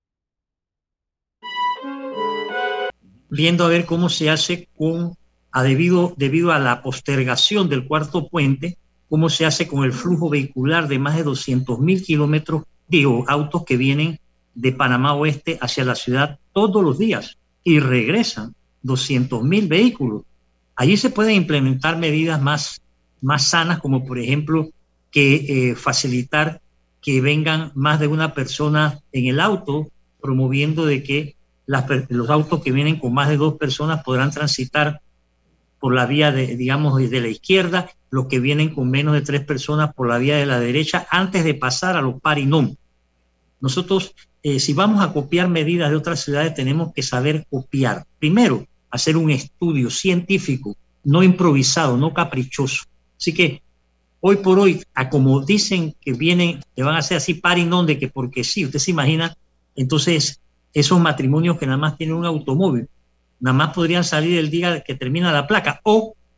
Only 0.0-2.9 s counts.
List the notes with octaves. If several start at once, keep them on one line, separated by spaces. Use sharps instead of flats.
B5
C#4 C5
D3 G#3 B5
G#4 A4 B4 C5 F#5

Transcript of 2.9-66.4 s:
viendo a ver cómo se hace con, debido a la postergación del cuarto puente, cómo se hace con el flujo vehicular de más de 200 mil kilómetros, digo, autos que vienen de Panamá Oeste hacia la ciudad todos los días y regresan 200 mil vehículos. Allí se pueden implementar medidas más, más sanas, como por ejemplo que eh, facilitar que vengan más de una persona en el auto, promoviendo de que los autos que vienen con más de dos personas podrán transitar por la vía de, digamos, de la izquierda, los que vienen con menos de tres personas por la vía de la derecha, antes de pasar a los parinón. Nosotros, eh, si vamos a copiar medidas de otras ciudades, tenemos que saber copiar. Primero, hacer un estudio científico, no improvisado, no caprichoso. Así que hoy por hoy, a como dicen que vienen, que van a ser así parinón, de que porque sí, usted se imagina, entonces esos matrimonios que nada más tienen un automóvil, nada más podrían salir el día que termina la placa, o,